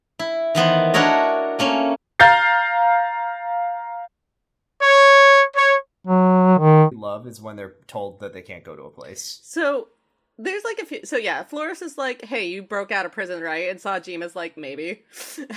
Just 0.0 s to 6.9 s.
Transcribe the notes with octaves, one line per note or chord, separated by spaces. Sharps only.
E4
D#3 E3 B3 C5
D4 E4 F#4 A#4 C#5 D#5
A3 A#3 C#4
F5 A#5 F6 G6 A6 C7
C#5
C#5
F#3
D#3